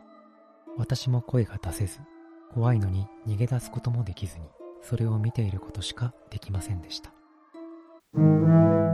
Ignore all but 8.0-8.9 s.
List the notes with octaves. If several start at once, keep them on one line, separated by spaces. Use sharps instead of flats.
G#2 D#3
E3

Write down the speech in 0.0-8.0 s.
私も声が出せず、怖いのに逃げ出すこともできずに、それを見ていることしかできませんでした。